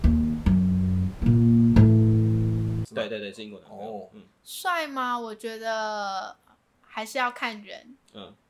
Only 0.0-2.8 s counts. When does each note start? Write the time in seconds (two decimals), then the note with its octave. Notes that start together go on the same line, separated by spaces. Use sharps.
0.04 D#2
0.46 F#2
1.22 A#2 A#3
1.76 A2 E3